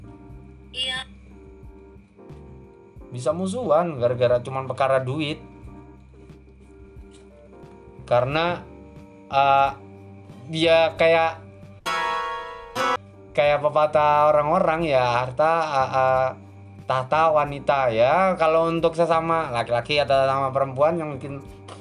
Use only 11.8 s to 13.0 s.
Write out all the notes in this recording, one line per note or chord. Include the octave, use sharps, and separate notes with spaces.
A#4 B4 C#5 E5 G#5
B3 C4 G4 G#4 B4 C#5